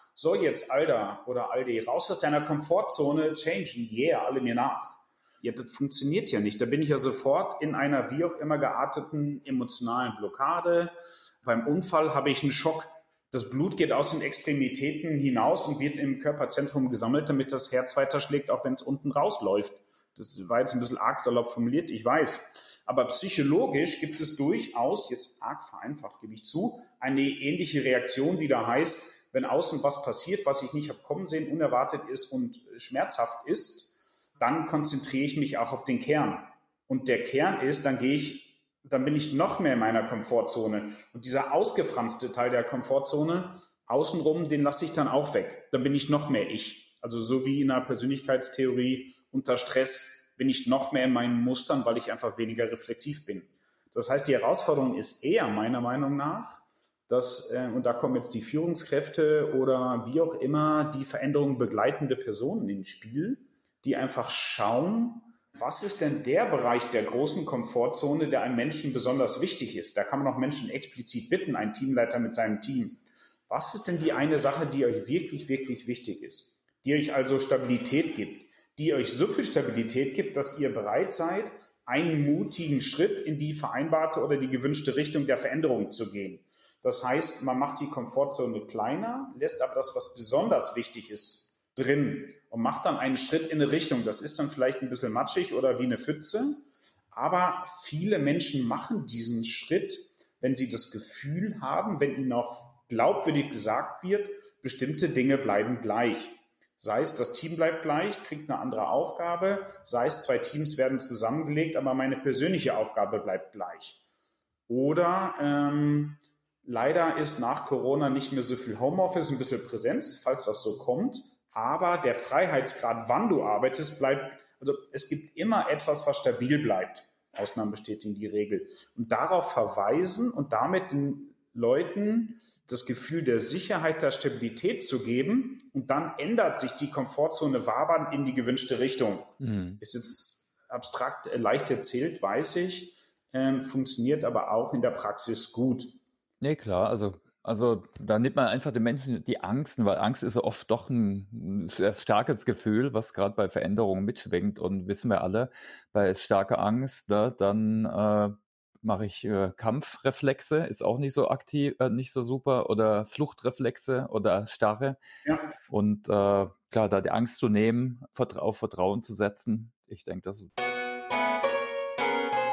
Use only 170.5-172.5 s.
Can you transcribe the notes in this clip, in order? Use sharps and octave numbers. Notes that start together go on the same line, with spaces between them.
B3 F#4
A3 B3 C#4 B4
A#4 C#5
B3 C#4 G#4 A#4
G#4 C5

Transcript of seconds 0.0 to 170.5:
so jetzt Alter oder Aldi, raus aus deiner Komfortzone, changen, yeah, alle mir nach. Ja, das funktioniert ja nicht. Da bin ich ja sofort in einer wie auch immer gearteten emotionalen Blockade. Beim Unfall habe ich einen Schock. Das Blut geht aus den Extremitäten hinaus und wird im Körperzentrum gesammelt, damit das Herz weiter schlägt, auch wenn es unten rausläuft. Das war jetzt ein bisschen arg salopp formuliert, ich weiß. Aber psychologisch gibt es durchaus, jetzt arg vereinfacht gebe ich zu, eine ähnliche Reaktion, die da heißt, wenn außen was passiert, was ich nicht habe kommen sehen, unerwartet ist und schmerzhaft ist, dann konzentriere ich mich auch auf den Kern. Und der Kern ist, dann gehe ich, dann bin ich noch mehr in meiner Komfortzone. Und dieser ausgefranste Teil der Komfortzone, außenrum, den lasse ich dann auch weg. Dann bin ich noch mehr ich. Also so wie in einer Persönlichkeitstheorie unter Stress bin ich noch mehr in meinen Mustern, weil ich einfach weniger reflexiv bin. Das heißt, die Herausforderung ist eher meiner Meinung nach, dass, äh, und da kommen jetzt die Führungskräfte oder wie auch immer die Veränderungen begleitende Personen ins Spiel, die einfach schauen, was ist denn der Bereich der großen Komfortzone, der einem Menschen besonders wichtig ist? Da kann man auch Menschen explizit bitten, ein Teamleiter mit seinem Team. Was ist denn die eine Sache, die euch wirklich, wirklich wichtig ist? Die euch also Stabilität gibt, die euch so viel Stabilität gibt, dass ihr bereit seid, einen mutigen Schritt in die vereinbarte oder die gewünschte Richtung der Veränderung zu gehen. Das heißt, man macht die Komfortzone kleiner, lässt aber das, was besonders wichtig ist, drin und macht dann einen Schritt in eine Richtung. Das ist dann vielleicht ein bisschen matschig oder wie eine Pfütze, aber viele Menschen machen diesen Schritt, wenn sie das Gefühl haben, wenn ihnen auch glaubwürdig gesagt wird, bestimmte Dinge bleiben gleich. Sei es, das Team bleibt gleich, kriegt eine andere Aufgabe, sei es, zwei Teams werden zusammengelegt, aber meine persönliche Aufgabe bleibt gleich. Oder ähm, leider ist nach Corona nicht mehr so viel Homeoffice, ein bisschen Präsenz, falls das so kommt. Aber der Freiheitsgrad, wann du arbeitest, bleibt, also es gibt immer etwas, was stabil bleibt. Ausnahmen bestätigen die Regel. Und darauf verweisen und damit den Leuten das Gefühl der Sicherheit, der Stabilität zu geben und dann ändert sich die Komfortzone wabern in die gewünschte Richtung. Mhm. Ist jetzt abstrakt leicht erzählt, weiß ich, ähm, funktioniert aber auch in der Praxis gut. Nee, klar, also also da nimmt man einfach den Menschen die Angst, weil Angst ist oft doch ein sehr starkes Gefühl, was gerade bei Veränderungen mitschwingt. Und wissen wir alle, bei starker Angst, ne, dann äh, mache ich äh, Kampfreflexe, ist auch nicht so aktiv, äh, nicht so super, oder Fluchtreflexe oder Starre. Ja. Und äh, klar, da die Angst zu nehmen, auf Vertrauen zu setzen, ich denke, das,